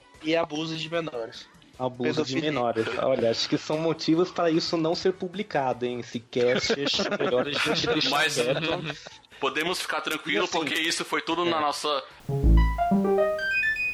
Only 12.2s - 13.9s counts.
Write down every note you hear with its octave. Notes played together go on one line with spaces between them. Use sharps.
C#3
A1
B5
F5
G3
G4
D#5
G6
D#7
A6
D#7